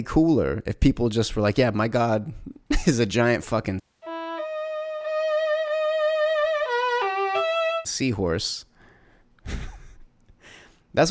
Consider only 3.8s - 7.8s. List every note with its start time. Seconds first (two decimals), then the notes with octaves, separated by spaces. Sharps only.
4.05 E4
4.38 D#5
5.03 D#5
5.70 D#5
6.68 B4
7.01 G4
7.35 E5